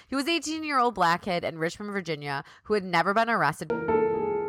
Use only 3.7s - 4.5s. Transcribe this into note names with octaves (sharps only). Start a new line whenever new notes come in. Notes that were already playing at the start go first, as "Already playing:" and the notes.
Already playing: E3 A#4
A4
G#4